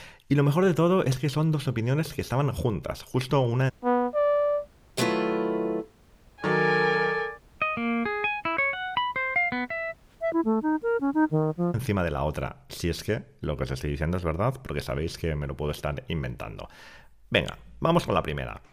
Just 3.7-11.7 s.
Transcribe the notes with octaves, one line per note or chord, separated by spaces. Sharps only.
B3
D5
D#3 F#3 A3 E4 F4 B4
D#3 F#3 A4 A#4 D5 G#5
D#5
A#3
G#4
G#5
E4
C#5
F#5
B5
C5
F5
B3
E5
E5
E4
A3
D#4
A#4
C#4
D#4
D#3
F3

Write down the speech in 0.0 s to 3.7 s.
Y lo mejor de todo es que son dos opiniones que estaban juntas, justo una